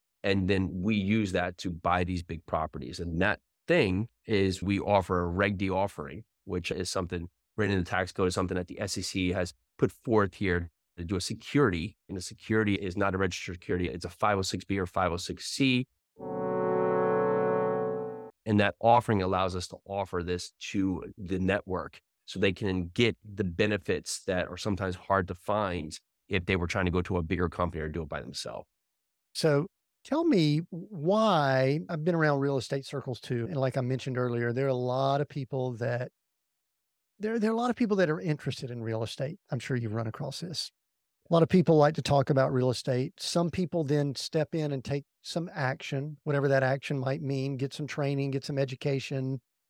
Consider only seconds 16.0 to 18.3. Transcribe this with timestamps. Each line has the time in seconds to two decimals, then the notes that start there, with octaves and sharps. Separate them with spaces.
16.19 D2 B2 F#3 C4 A4